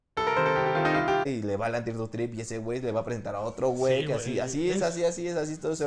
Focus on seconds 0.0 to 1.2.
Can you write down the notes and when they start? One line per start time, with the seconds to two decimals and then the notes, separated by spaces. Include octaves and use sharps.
0.17 C2 A4
0.27 A#4
0.36 C3 D#3 C5
0.46 A4
0.56 C2 G4
0.66 G4
0.75 C3 D#3 F4
0.85 D#4
0.94 C2 F4
1.08 G4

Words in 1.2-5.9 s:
y le va a lanzar tu trip y ese güey le va a presentar a otro güey, Sí, que así, así es, Es- así, así es, así es todo ese